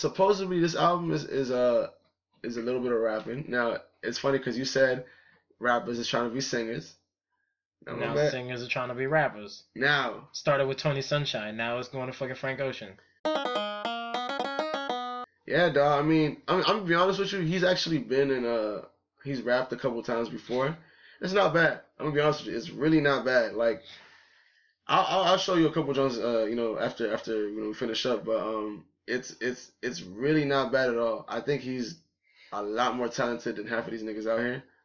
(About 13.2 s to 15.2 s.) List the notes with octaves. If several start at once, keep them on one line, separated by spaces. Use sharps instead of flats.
D#4
C#4
B3
G#3
A#3
B3
C#4
B3
C#4
D#4
C#4
B3